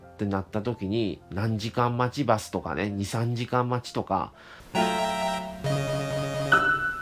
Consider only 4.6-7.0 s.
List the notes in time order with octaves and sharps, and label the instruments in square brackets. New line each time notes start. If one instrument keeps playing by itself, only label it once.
[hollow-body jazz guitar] F#3 A3 F4 [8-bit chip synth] E5 G5 A#5
[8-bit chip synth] C#3 D#5
[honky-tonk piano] E6 F#6